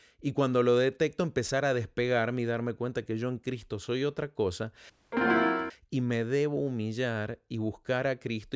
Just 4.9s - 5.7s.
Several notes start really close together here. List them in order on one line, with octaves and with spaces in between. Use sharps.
A#3 C4 F4 F#3 E4